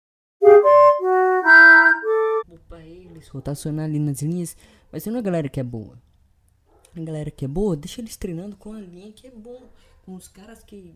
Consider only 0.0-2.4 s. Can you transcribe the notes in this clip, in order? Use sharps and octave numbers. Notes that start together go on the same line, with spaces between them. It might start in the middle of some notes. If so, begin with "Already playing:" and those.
G4 G#4 F5
D5 C6
F#4
E4 A#5 F6 G6
A4 D6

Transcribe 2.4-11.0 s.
poupar eles, rotacionar ali nas linhas. Mas não é a galera que é boa. A galera que é boa, deixa eles treinando com a linha que é bom. Com os caras que